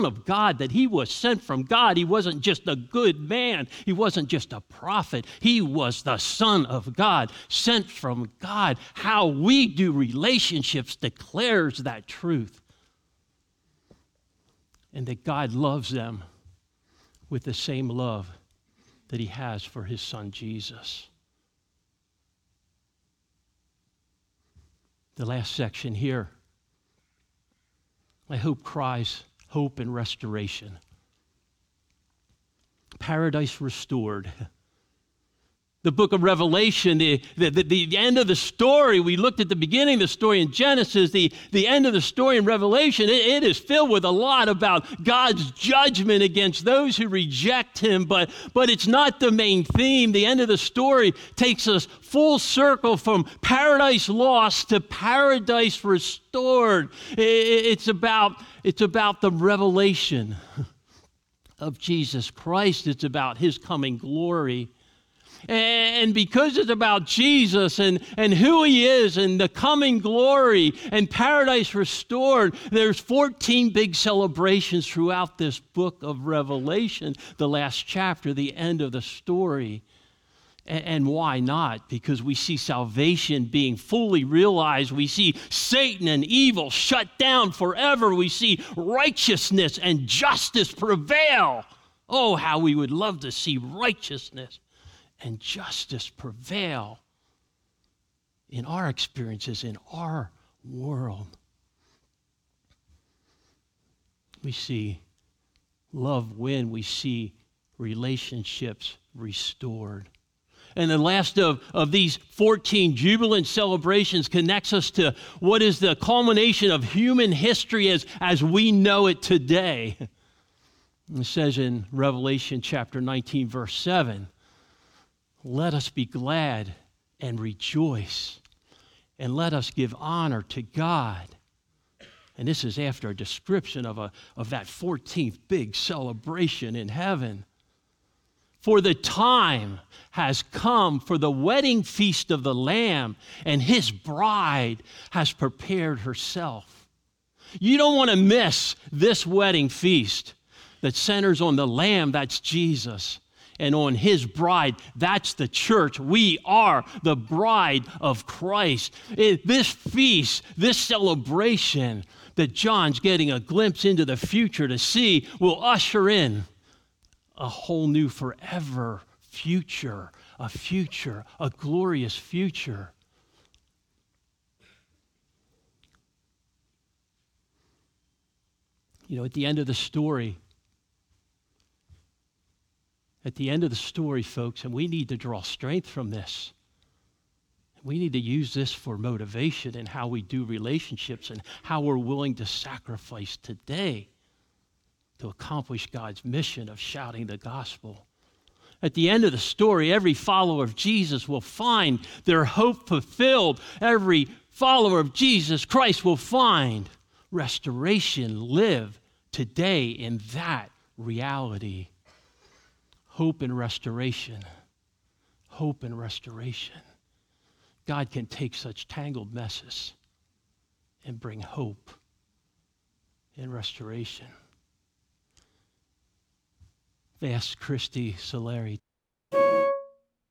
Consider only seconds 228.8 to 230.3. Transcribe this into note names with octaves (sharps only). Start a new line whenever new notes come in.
C#5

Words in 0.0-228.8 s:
of God, that he was sent from God. He wasn't just a good man, he wasn't just a prophet, he was the son of God, sent from God. How we do relationships declares that truth. And that God loves them with the same love that he has for his son Jesus. The last section here I hope cries hope and restoration. Paradise restored. The book of Revelation, the, the, the, the, end of the story, we looked at the beginning of the story in Genesis, the, the end of the story in Revelation, it, it is filled with a lot about God's judgment against those who reject Him, but, but it's not the main theme. The end of the story takes us full circle from paradise lost to paradise restored. It, it's, about, it's about the revelation of Jesus Christ, it's about His coming glory. And because it's about Jesus and, and who he is and the coming glory and paradise restored, there's 14 big celebrations throughout this book of Revelation, the last chapter, the end of the story. And why not? Because we see salvation being fully realized. We see Satan and evil shut down forever. We see righteousness and justice prevail. Oh, how we would love to see righteousness and justice prevail in our experiences, in our world. We see love win, we see relationships restored. And the last of, of these 14 jubilant celebrations connects us to what is the culmination of human history as, as we know it today. It says in Revelation chapter 19, verse 7 let us be glad and rejoice, and let us give honor to God. And this is after a description of, a, of that 14th big celebration in heaven. For the time has come for the wedding feast of the Lamb, and his bride has prepared herself. You don't want to miss this wedding feast that centers on the Lamb, that's Jesus and on his bride. That's the church. We are the bride of Christ. It, this feast, this celebration that John's getting a glimpse into the future to see will usher in a whole new forever future, a future, a glorious future. You know, at the end of the story, at the end of the story, folks, and we need to draw strength from this. We need to use this for motivation in how we do relationships and how we're willing to sacrifice today to accomplish God's mission of shouting the gospel. At the end of the story, every follower of Jesus will find their hope fulfilled. Every follower of Jesus Christ will find restoration, live today in that reality hope and restoration. Hope and restoration. God can take such tangled messes and bring hope and restoration. ask Christy Solari